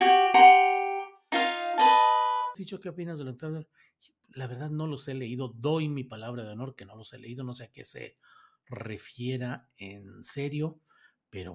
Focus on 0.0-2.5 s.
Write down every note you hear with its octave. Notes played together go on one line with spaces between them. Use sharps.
F#4 G4
G4 F#5 A#5 C6
D#4 F4 F5
B4 D#5 A5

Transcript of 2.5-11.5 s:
dicho qué opinas de lo La verdad no los he leído. Doy mi palabra de honor que no los he leído. No sé a qué se refiera en serio, pero